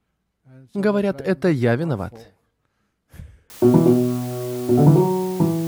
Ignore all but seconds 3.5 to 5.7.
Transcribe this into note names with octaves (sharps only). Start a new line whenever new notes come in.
B2
E3
B2
B2
D3
E3
F#3
E3